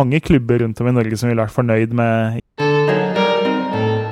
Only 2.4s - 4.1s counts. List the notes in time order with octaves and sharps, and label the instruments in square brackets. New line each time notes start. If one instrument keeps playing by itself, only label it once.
[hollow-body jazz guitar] D3 [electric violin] A4
[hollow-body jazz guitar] F#3 A#3 D#4 G#4
[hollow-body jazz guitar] G3 [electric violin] A#4
[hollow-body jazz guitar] C4 D#4
[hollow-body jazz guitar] A2 [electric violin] A4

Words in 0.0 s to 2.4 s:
mange klubber rundt om i Norge som ville vært fornøyd med